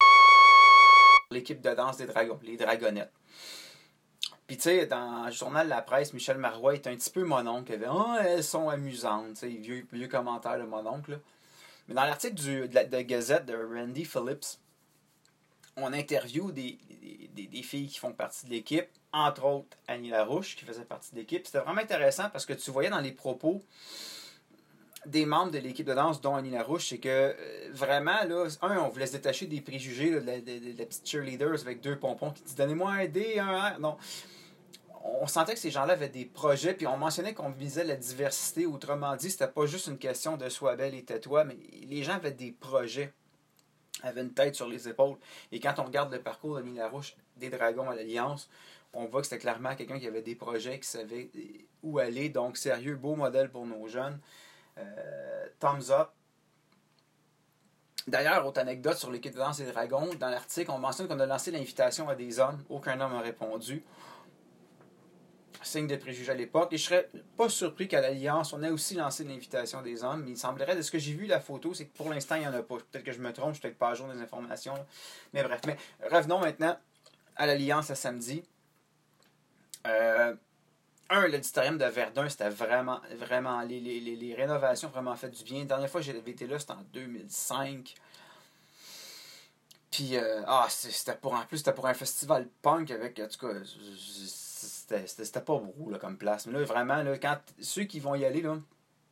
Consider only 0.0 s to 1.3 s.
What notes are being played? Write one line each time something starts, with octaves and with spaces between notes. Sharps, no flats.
C#6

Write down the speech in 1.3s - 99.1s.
l'équipe de danse des dragons, les Dragonnettes. Puis, tu sais, dans le journal de la presse, Michel Marois est un petit peu mon oncle. Il avait Oh, elles sont amusantes. Tu sais, vieux, vieux commentaire de mon oncle. Mais dans l'article de, la Gazette de Randy Phillips, on interview des, des, des, filles qui font partie de l'équipe, entre autres Annie Larouche, qui faisait partie de l'équipe. C'était vraiment intéressant parce que tu voyais dans les propos des membres de l'équipe de danse, dont Annie Larouche, c'est que euh, vraiment, là, un, on voulait se détacher des préjugés de, la, petite cheerleaders avec deux pompons qui disent Donnez-moi un D, un R. Non. On sentait que ces gens-là avaient des projets, puis on mentionnait qu'on visait la diversité. Autrement dit, c'était pas juste une question de sois belle et tais-toi, mais les gens avaient des projets, avaient une tête sur les épaules. Et quand on regarde le parcours d'Annie Larouche des Dragons à l'Alliance, on voit que c'était clairement quelqu'un qui avait des projets, qui savait où aller. Donc, sérieux, beau modèle pour nos jeunes. Euh, thumbs up. D'ailleurs, autre anecdote sur l'équipe de danse des dragons, dans l'article, on mentionne qu'on a lancé l'invitation à des hommes. Aucun homme n'a répondu. Signe de préjugé à l'époque. Et je serais pas surpris qu'à l'Alliance, on ait aussi lancé l'invitation des hommes. Mais il semblerait, de ce que j'ai vu la photo, c'est que pour l'instant, il n'y en a pas. Peut-être que je me trompe, je suis peut-être pas à jour des informations. Mais bref. Mais revenons maintenant à l'Alliance à samedi. Euh, un, l'auditorium de Verdun, c'était vraiment, vraiment, les, les, les, rénovations vraiment fait du bien. La dernière fois que j'avais été là, c'était en 2005. Puis, euh, ah, c'était pour, en plus, c'était pour un festival punk avec, en tout cas, c'était pas beau, là, comme place. Mais là, vraiment, là, quand, ceux qui vont y aller, là,